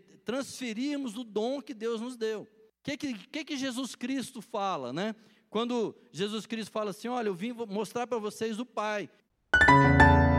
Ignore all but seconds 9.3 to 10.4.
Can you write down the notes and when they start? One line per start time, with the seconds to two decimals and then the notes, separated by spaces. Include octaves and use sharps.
9.54 F#6
9.61 A6
9.68 C#3 B5 B6
9.84 E2
10.00 E2 A5 A6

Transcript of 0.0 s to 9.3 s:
Transferirmos o dom que Deus nos deu. O que, que, que Jesus Cristo fala, né? Quando Jesus Cristo fala assim: Olha, eu vim mostrar para vocês o Pai.